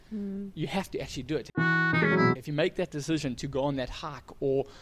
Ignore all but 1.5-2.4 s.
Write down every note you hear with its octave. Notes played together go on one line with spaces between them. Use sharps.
E3 F#4
E3 D#4
G#3
C#4
F#3
B2 E4